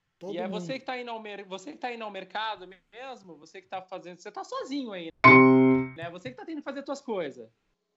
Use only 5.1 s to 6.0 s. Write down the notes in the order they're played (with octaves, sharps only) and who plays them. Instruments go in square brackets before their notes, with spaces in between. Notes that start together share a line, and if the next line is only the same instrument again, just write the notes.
[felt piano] C3 C6 C#7